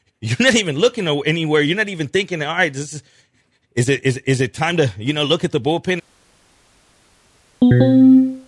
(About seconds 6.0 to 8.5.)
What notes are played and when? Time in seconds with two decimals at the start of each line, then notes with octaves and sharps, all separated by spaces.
7.62 B3
7.71 B2
7.80 C4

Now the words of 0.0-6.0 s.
you're not even looking anywhere. You're not even thinking, all right, this is is it is is it time to you know look at the bullpen?